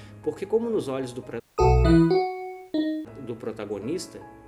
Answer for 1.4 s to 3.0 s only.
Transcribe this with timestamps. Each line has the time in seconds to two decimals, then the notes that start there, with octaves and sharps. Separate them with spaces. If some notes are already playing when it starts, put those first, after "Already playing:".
1.58 B1 F#4 A4 D#6
1.84 E3 E4 D#6 F#6
2.10 F#4
2.74 D#4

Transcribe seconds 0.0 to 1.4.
Porque como nos olhos do,